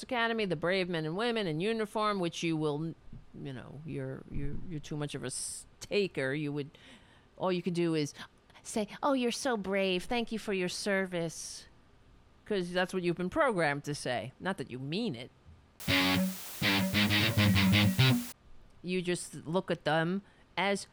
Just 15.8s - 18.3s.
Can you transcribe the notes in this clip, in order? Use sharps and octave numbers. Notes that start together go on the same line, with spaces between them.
F#2
G#2
G2
G#2
G#2
A2
G#2
G2
G#2
C3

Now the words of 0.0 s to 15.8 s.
Academy, the brave men and women in uniform, which you will, you know, you're you're you're too much of a taker. You would, all you can do is say, "Oh, you're so brave. Thank you for your service," because that's what you've been programmed to say. Not that you mean it.